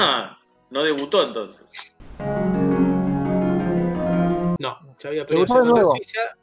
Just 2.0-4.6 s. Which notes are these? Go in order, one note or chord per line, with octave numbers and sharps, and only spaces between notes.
C#2 G#3
F#3
C#3 A#3
F#3 C#4
C#2
C#3
F#3 D#4
C#2 F4
F3 F4
B3
F2 D#4
F4
F3
F4
F3